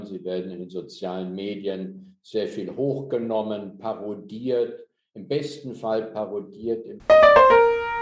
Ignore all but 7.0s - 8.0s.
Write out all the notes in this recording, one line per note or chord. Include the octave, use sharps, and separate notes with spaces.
D#5
D5
C5
A#4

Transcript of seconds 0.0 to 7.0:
Sie werden in den sozialen Medien sehr viel hochgenommen, parodiert, im besten Fall parodiert, im